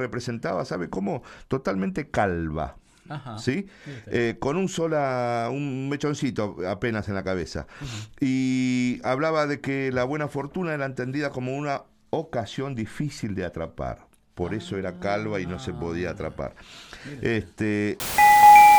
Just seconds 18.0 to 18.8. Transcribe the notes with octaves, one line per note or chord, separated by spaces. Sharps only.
G#5 B6
G#5
D7